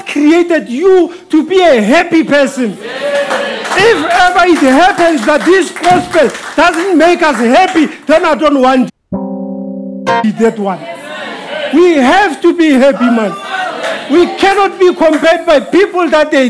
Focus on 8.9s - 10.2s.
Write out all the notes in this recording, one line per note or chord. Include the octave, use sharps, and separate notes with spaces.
F#3 G3 C4
A#3 F4 C5